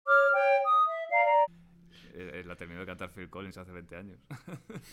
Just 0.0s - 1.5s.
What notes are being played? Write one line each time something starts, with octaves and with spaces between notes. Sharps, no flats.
C#5 D6 F6
C#5 G5
D#6
E5
D5 F5 A#5
D5 A#5